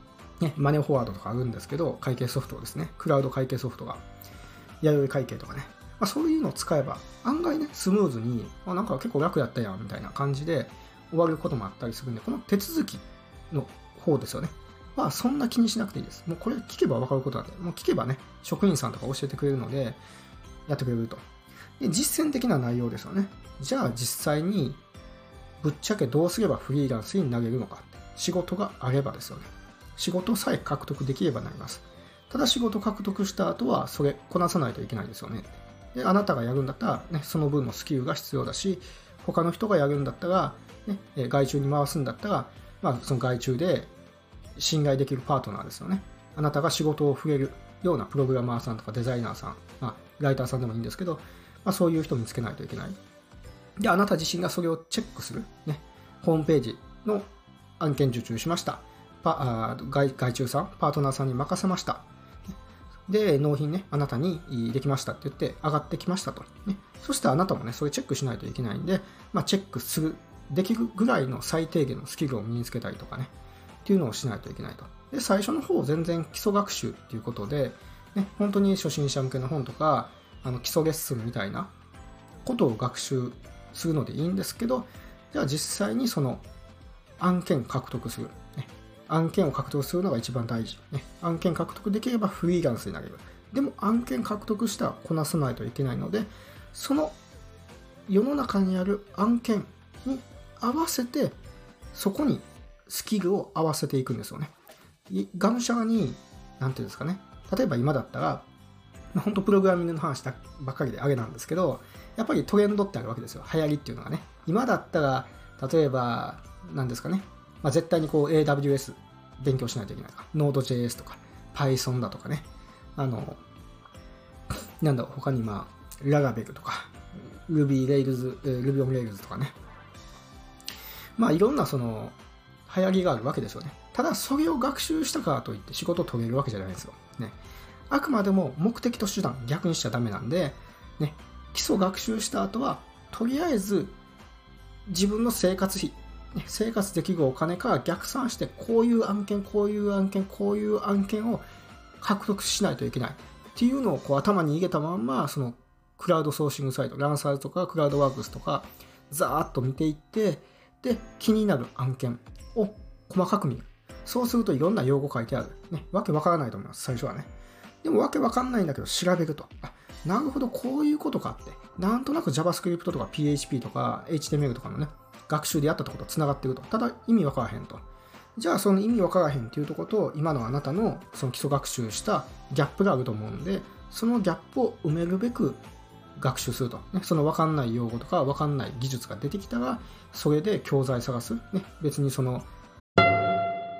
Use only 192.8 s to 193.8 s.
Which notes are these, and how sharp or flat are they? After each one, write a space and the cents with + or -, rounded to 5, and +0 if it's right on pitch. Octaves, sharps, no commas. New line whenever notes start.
F5 -30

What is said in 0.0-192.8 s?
ね、マネーフォワードとかあるんですけど、会計ソフトですね。クラウド会計ソフトが。弥生会計とかね。まあ、そういうのを使えば、案外ね、スムーズに、あ、なんか結構楽やったやん、みたいな感じで終わることもあったりするんで、この手続きの方ですよね。まあ、そんな気にしなくていいです。もうこれ聞けば分かることなんで、もう聞けばね、職員さんとか教えてくれるので、やってくれると。で、実践的な内容ですよね。じゃあ実際に、ぶっちゃけどうすればフリーランスになれるのか。仕事があればですよね。仕事さえ獲得できればなります。ただ仕事獲得した後は、それこなさないといけないですよね。で、あなたがやるんだったら、ね、その分のスキルが必要だし、他の人がやるんだったら、ね、外注に回すんだったら、まあ、その外注で信頼できるパートナーですよね。あなたが仕事を増えるようなプログラマーさんとかデザイナーさん、まあ、ライターさんでもいいんですけど、まあ、そういう人を見つけないといけない。で、あなた自身がそれをチェックする。ね、ホームページの案件受注しました。パあ外外注さん、パートナーさんに任せました。で、納品ね、あなたにできましたって言って上がってきましたと。ね、そしてあなたもね、それチェックしないといけないんで、まあ、チェックする、できるぐらいの最低限のスキルを身につけたりとかね、っていうのをしないといけないと。で、最初の方、全然基礎学習っていうことで、ね、本当に初心者向けの本とか、あの基礎レッスンみたいなことを学習するのでいいんですけど、じゃあ実際にその案件獲得する。ね、案件を獲得するのが一番大事。ね、案件獲得できればフリーランスになれる。でも案件獲得したらこなさないといけないので、その世の中にある案件に合わせて、そこにスキルを合わせていくんですよね。がむしゃらに、なんていうんですかね。例えば今だったら、本当プログラミングの話ばっかりであれなんですけど、やっぱりトレンドってあるわけですよ。流行りっていうのがね。今だったら、例えば、何ですかね。まあ、絶対にこう AWS 勉強しないといけないとか、Node.js とか、Python だとかね。あの、なんだろう、他にまあ、ラガベルとか、Ruby Rails、Ruby on Rails とかね。まあ、いろんなその、流行りがあるわけですよね。ただ、それを学習したからといって仕事を取れるわけじゃないですよ。ね。あくまでも目的と手段、逆にしちゃダメなんで、ね、基礎学習した後は、とりあえず自分の生活費、ね、生活できるお金から逆算して、こういう案件、こういう案件、こういう案件を獲得しないといけないっていうのをこう頭に入れたまんま、そのクラウドソーシングサイト、ランサーズとかクラウドワークスとか、ざーっと見ていって、で、気になる案件を細かく見る。そうするといろんな用語書いてある。ね、わけわからないと思います、最初はね。でもわけわかんないんだけど調べると。あ、なるほど、こういうことかって。なんとなく JavaScript とか PHP とか HTML とかのね、学習でやったとこと繋がってると。ただ意味わからへんと。じゃあその意味わからへんっていうとこと、今のあなたのその基礎学習したギャップがあると思うんで、そのギャップを埋めるべく学習すると。ね、そのわかんない用語とかわかんない技術が出てきたら、それで教材探す。ね、別にその